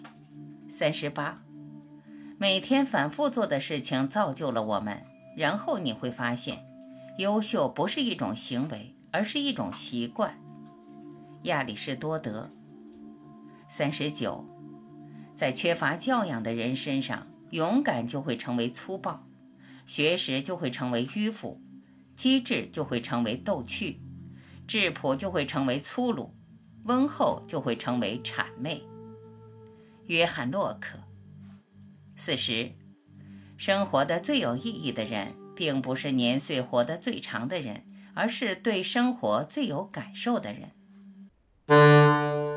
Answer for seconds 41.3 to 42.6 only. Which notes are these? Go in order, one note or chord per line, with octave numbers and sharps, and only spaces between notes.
D3